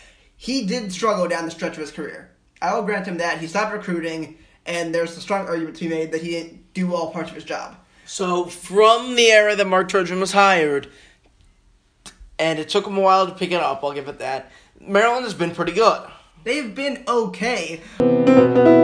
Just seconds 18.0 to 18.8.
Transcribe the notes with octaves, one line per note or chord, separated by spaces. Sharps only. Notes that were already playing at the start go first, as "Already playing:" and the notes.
Already playing: C3 E3 B3 C4
C4
B2 B3
B3
E4